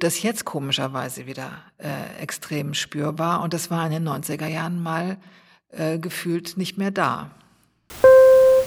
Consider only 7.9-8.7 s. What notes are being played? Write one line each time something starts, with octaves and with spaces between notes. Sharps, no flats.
C5